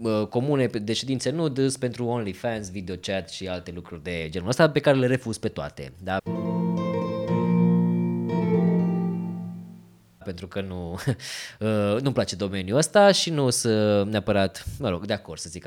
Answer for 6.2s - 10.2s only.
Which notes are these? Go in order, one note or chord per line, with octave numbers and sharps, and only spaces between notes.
A2 F3 A#4
C5
A#4
C5
A#4
C5
A#2 F3 A#4
A2 F3 A#4
A4
G4
D#4
G4